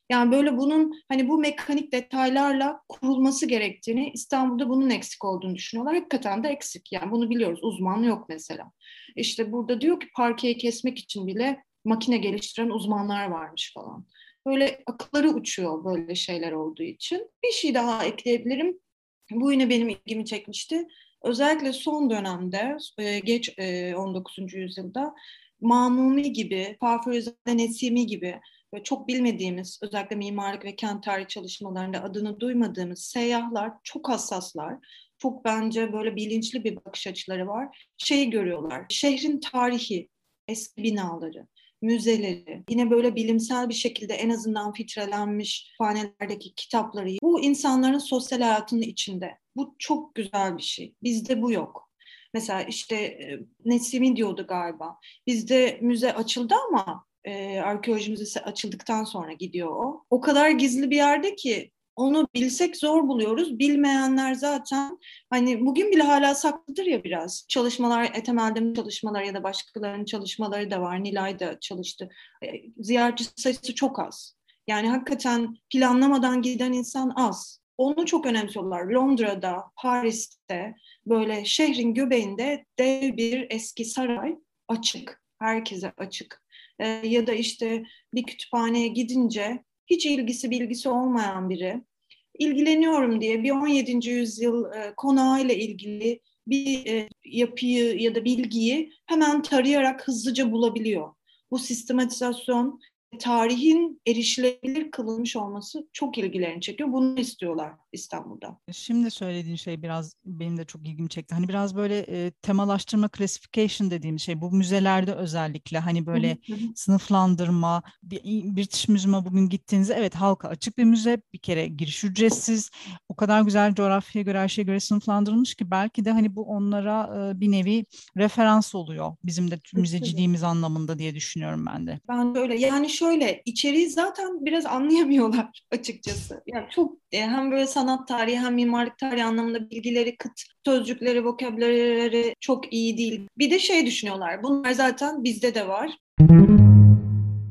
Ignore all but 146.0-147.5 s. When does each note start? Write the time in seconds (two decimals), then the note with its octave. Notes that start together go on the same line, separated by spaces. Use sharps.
146.20 D#3
146.29 E3
146.39 G3
146.48 G#3
146.58 G#2